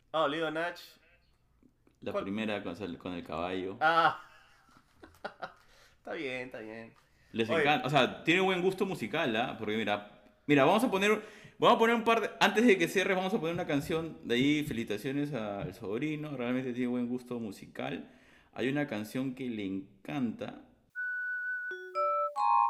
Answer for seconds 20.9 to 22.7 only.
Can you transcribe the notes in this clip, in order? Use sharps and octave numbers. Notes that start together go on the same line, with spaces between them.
F#6
F#4
D5 E6
G#5 A#5 C6 C#6